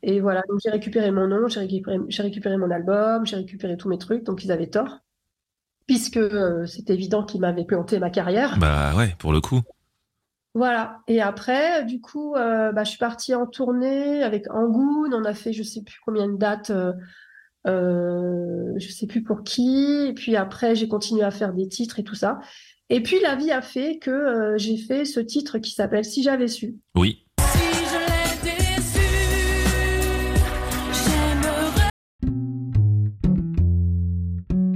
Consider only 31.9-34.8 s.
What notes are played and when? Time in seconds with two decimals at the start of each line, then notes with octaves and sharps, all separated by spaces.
32.23 B2 C4
32.75 G#2
33.24 D3 F#3
33.38 E3
33.57 F2
34.50 F#3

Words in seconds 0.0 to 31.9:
Et voilà, donc j'ai récupéré mon nom, j'ai récupéré, j'ai récupéré mon album, j'ai récupéré tous mes trucs, donc ils avaient tort puisque euh, c'est évident qu'il m'avait planté ma carrière. Bah ouais, pour le coup. Voilà. Et après, du coup, euh, bah, je suis partie en tournée avec Angoon. On a fait, je sais plus combien de dates, euh, euh, je sais plus pour qui. Et puis après, j'ai continué à faire des titres et tout ça. Et puis la vie a fait que euh, j'ai fait ce titre qui s'appelle Si j'avais su. Oui.